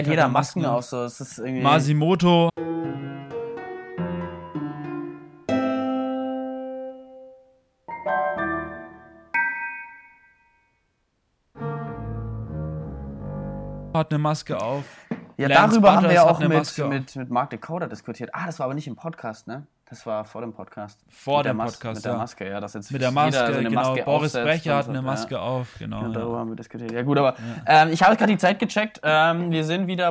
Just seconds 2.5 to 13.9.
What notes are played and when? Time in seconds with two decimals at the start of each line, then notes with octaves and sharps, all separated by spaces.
2.57 E3
2.84 C#3
3.31 A#3
3.57 F#4
3.98 F2
4.21 B5
4.55 D3
4.84 F4
5.49 C4 E5
7.88 A#5 C7
8.06 D5 E5 F#5 A5 C6 G6
8.36 D#1 E4 D6 A6
9.34 A#5 G6 B6 C#7 D#7
11.56 D3 A#3
11.92 A1
12.45 D#2
12.82 C#2
13.17 G1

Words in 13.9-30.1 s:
hat eine Maske auf. Ja, Lance darüber Butters haben wir ja auch mit, mit, mit Mark Decoder diskutiert. Ah, das war aber nicht im Podcast, ne? Das war vor dem Podcast. Vor dem Podcast, Mit der Maske, ja. Dass jetzt mit der Maske, so genau. Maske Boris Brecher hat eine Maske ja. auf, genau. genau darüber ja. haben wir diskutiert. Ja gut, aber ähm, ich habe gerade die Zeit gecheckt. Ähm, wir sind wieder